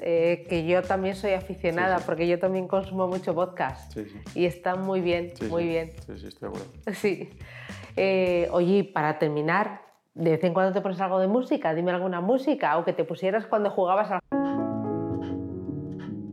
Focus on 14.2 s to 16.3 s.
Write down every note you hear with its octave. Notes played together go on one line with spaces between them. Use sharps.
E3 C#4
A2
E4
A2
G#4
E3
F#2
F#2
F#3
D3
F#3
G#2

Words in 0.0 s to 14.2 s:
eh, que yo también soy aficionada porque yo también consumo mucho podcast y están muy bien, muy bien. Sí, sí, estoy de acuerdo. Sí. oye, para terminar, de vez en cuando te pones algo de música, dime alguna música, o que te pusieras cuando jugabas al